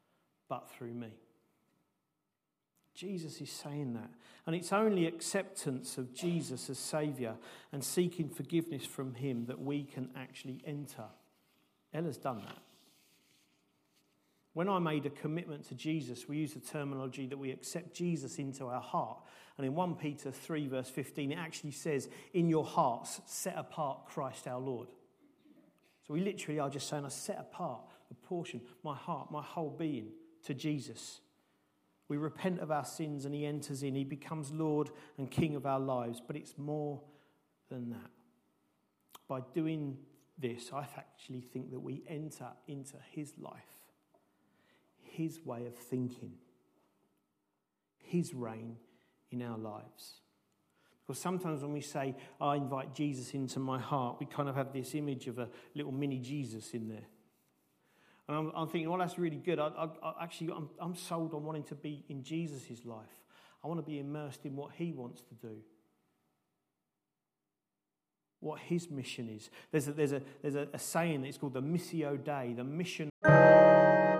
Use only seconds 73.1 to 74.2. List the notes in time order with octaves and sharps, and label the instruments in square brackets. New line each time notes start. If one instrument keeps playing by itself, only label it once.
[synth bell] D3 G6 [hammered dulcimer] E3 D#4 [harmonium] F#3 G#4 D#5